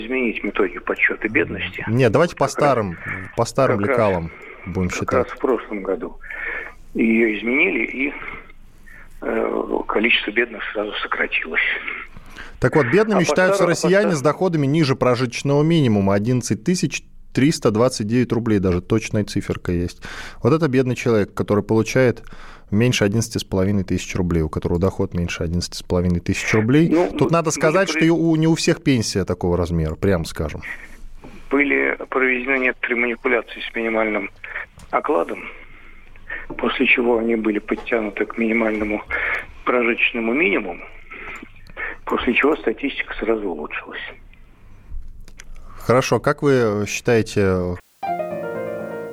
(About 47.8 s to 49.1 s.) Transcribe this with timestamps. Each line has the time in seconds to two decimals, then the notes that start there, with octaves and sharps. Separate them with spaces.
48.03 G5
48.07 F3 F5
48.19 D#5
48.31 A1 D5
48.43 A#4
48.54 A2 C5
48.67 D5
48.79 A1
48.91 A#4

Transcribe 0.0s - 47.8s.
изменить методику подсчета бедности. Нет, давайте по старым, по старым лекалам будем как считать. Как раз в прошлом году ее изменили, и э, количество бедных сразу сократилось. Так вот, бедными а считаются россияне с доходами ниже прожиточного минимума 11 тысяч 329 рублей, даже точная циферка есть. Вот это бедный человек, который получает меньше 11,5 тысяч рублей, у которого доход меньше 11,5 тысяч рублей. Ну, Тут надо сказать, что у, не у всех пенсия такого размера, прямо скажем. Были проведены некоторые манипуляции с минимальным окладом, после чего они были подтянуты к минимальному прожиточному минимуму, после чего статистика сразу улучшилась. Хорошо, как вы считаете,